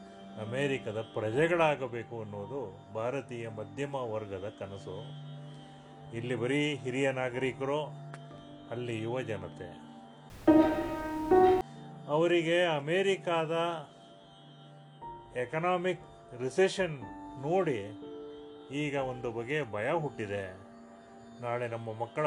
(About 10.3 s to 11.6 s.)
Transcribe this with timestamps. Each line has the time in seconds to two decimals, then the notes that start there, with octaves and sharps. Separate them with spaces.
10.48 D#4
11.31 F#4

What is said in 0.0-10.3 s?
ಅಮೇರಿಕದ ಪ್ರಜೆಗಳಾಗಬೇಕು ಅನ್ನೋದು ಭಾರತೀಯ ಮಧ್ಯಮ ವರ್ಗದ ಕನಸು. ಇಲ್ಲಿ ಬರೀ ಹಿರಿಯ ನಾಗರಿಕರು, ಅಲ್ಲಿ ಯುವ ಜನತೆ.